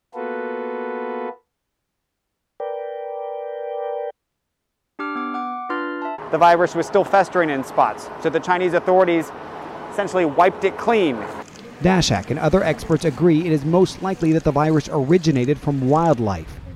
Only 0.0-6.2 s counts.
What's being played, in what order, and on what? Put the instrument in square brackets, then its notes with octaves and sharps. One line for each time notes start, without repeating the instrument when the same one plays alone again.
[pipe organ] A#3 B3 F4 F#4 A4 B4
[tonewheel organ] A#4 B4 D5 G5
[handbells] D4 G4 D6 F6
B3 D6
F#5 D6
D4 F4 B4 C6 F6 A6
E5 A5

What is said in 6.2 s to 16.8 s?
the virus was still festering in spots. So the Chinese authorities essentially wiped it clean. Daszak and other experts agree it is most likely that the virus originated from wildlife.